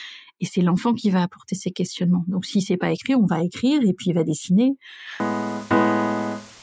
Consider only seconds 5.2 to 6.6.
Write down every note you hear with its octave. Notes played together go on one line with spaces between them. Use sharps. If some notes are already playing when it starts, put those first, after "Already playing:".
Already playing: A2 G#3 B3
A2 G#3 B3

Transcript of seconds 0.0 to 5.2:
Et c'est l'enfant qui va apporter ses questionnements. Donc si c'est pas écrit, on va écrire et puis il va dessiner.